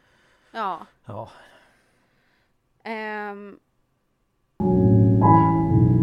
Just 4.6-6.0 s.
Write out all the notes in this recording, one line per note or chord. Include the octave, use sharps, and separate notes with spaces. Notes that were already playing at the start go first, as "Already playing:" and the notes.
Already playing: E1 F#3 G#5
A1
E3 G#5 B5
B1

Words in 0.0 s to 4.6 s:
Ja. Ja, Ehm,